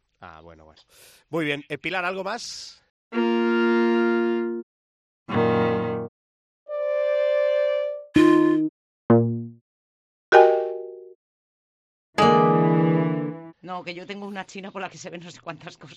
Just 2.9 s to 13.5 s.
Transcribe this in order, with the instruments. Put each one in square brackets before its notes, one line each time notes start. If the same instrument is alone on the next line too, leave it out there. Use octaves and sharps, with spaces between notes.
[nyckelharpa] A#3 F4
[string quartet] F#2 A#2 D#3
[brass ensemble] C5 D5
[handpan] D#4 [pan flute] F4
[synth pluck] A#2
[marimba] F#4 G4 A#4 D#5 G5 G#5
[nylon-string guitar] D3 A#3 [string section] E3 [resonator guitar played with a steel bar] G#3 D5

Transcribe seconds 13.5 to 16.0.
No, que yo tengo una china por la que se ven no sé cuántas cosas.